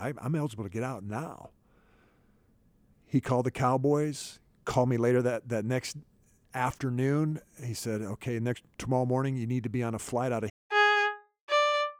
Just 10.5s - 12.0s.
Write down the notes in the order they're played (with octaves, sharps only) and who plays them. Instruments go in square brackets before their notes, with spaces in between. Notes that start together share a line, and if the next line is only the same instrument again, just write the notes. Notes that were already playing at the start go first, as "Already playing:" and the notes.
[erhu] G#4
D5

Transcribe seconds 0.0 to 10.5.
I, I'm eligible to get out now. He called the Cowboys, called me later that, that next afternoon. He said, okay, next tomorrow morning you need to be on a flight out of